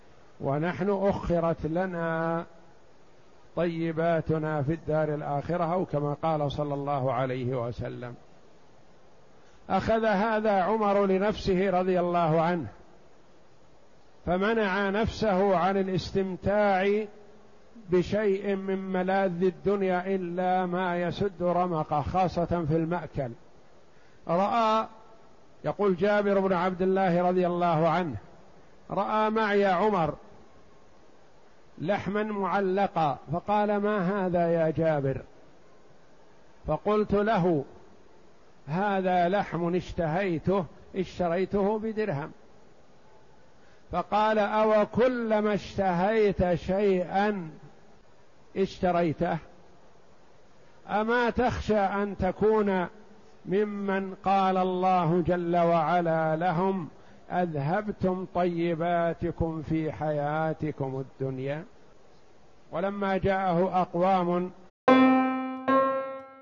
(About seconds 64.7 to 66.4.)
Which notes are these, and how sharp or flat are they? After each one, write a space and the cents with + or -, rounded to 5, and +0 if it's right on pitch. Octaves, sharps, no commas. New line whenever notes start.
C4 -10
C4 +40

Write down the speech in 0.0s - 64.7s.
ونحن أخرت لنا طيباتنا في الدار الآخرة أو كما قال صلى الله عليه وسلم. أخذ هذا عمر لنفسه رضي الله عنه فمنع نفسه عن الاستمتاع بشيء من ملاذ الدنيا إلا ما يسد رمقه خاصة في المأكل. رأى يقول جابر بن عبد الله رضي الله عنه رأى معي عمر لحما معلقا. فقال ما هذا يا جابر؟ فقلت له هذا لحم اشتهيته اشتريته بدرهم. فقال أو كلما اشتهيت شيئا اشتريته. أما تخشى أن تكون ممن قال الله جل وعلا لهم أذهبتم طيباتكم في حياتكم الدنيا. ولما جاءه أقوام